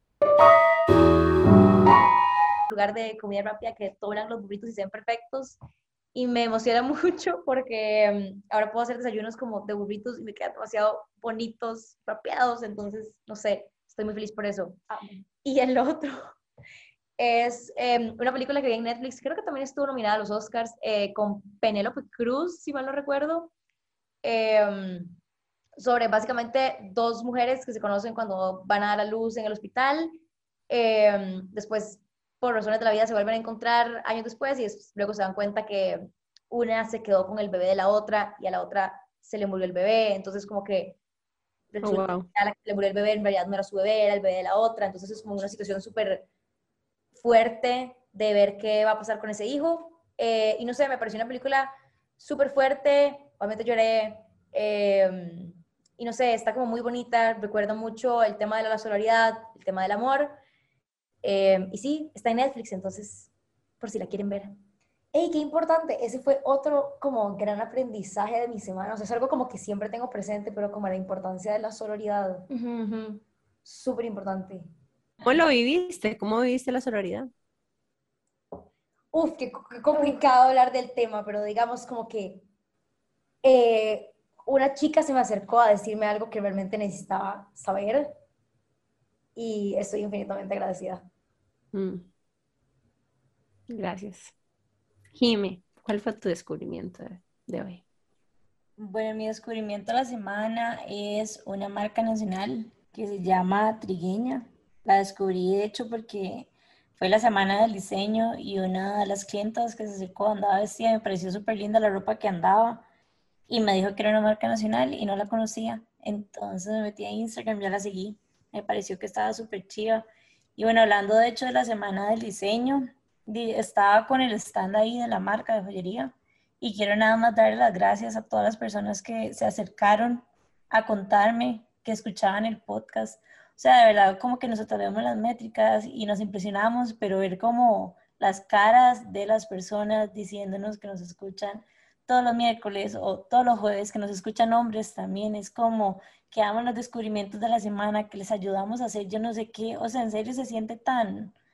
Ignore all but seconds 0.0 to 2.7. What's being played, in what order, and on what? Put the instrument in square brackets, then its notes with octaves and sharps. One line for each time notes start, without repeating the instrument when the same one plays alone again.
[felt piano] D5
[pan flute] E5 [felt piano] A#5 C#6 D#6
[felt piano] E2 [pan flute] F#4
[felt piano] A#1 G2
[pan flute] G#5 [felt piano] A#5 B5 C#6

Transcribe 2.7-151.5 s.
lugar de comida rápida que doblan los burritos y sean perfectos. Y me emociona mucho porque mm, ahora puedo hacer desayunos como de burritos y me quedan demasiado bonitos, rapeados. Entonces, no sé, estoy muy feliz por eso. Y el otro es em, una película que vi en Netflix, creo que también estuvo nominada a los Oscars, eh, con Penélope Cruz, si mal no recuerdo, em, sobre básicamente dos mujeres que se conocen cuando van a dar a luz en el hospital, em, después por razones de la vida se vuelven a encontrar años después y luego se dan cuenta que una se quedó con el bebé de la otra y a la otra se le murió el bebé, entonces como que oh, a la que le murió el bebé en realidad no era su bebé, era el bebé de la otra, entonces es como una situación súper fuerte de ver qué va a pasar con ese hijo. Eh, y no sé, me pareció una película súper fuerte, obviamente lloré. Eh, y no sé, está como muy bonita, recuerdo mucho el tema de la solidaridad, el tema del amor. Eh, y sí, está en Netflix, entonces, por si la quieren ver. ¡Ey, qué importante! Ese fue otro como gran aprendizaje de mi semana. O sea, es algo como que siempre tengo presente, pero como la importancia de la sororidad. Súper importante. ¿Cómo lo viviste? ¿Cómo viviste la sororidad? Uf, qué, complicado hablar del tema, pero digamos como que eh, una chica se me acercó a decirme algo que realmente necesitaba saber y estoy infinitamente agradecida. Mm. Gracias. Jime, ¿cuál fue tu descubrimiento de hoy? Bueno, mi descubrimiento de la semana es una marca nacional que se llama Trigueña. La descubrí, de hecho, porque fue la semana del diseño y una de las clientas que se acercó andaba vestida, me pareció súper linda la ropa que andaba y me dijo que era una marca nacional y no la conocía. Entonces me metí a Instagram, ya la seguí. Me pareció que estaba súper chiva. Y bueno, hablando de hecho de la semana del diseño, estaba con el stand ahí de la marca de joyería y quiero nada más darle las gracias a todas las personas que se acercaron a contarme que escuchaban el podcast. O sea, de verdad, como que nosotros vemos las métricas y nos impresionamos, pero ver como las caras de las personas diciéndonos que nos escuchan todos los miércoles o todos los jueves, que nos escuchan hombres también, es como que aman los descubrimientos de la semana, que les ayudamos a hacer yo no sé qué, o sea, en serio se siente tan,